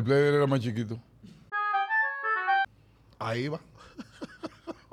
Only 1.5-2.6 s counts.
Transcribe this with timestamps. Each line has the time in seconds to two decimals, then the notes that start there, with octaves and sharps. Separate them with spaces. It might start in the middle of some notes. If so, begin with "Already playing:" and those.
1.53 G#4
1.74 G5
1.90 A5
2.03 C#5
2.24 A4
2.36 F#4
2.48 G5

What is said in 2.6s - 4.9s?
Ahí va.